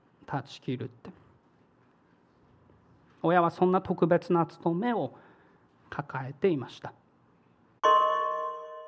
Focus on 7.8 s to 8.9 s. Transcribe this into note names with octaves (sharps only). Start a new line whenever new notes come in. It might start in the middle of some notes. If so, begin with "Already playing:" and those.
A#4 D#5 C6 C#6